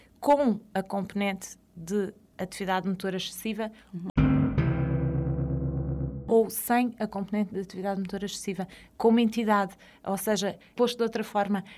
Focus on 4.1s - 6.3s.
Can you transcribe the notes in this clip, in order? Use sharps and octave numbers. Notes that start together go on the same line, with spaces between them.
G1 D2 C4
C#2 C3 E3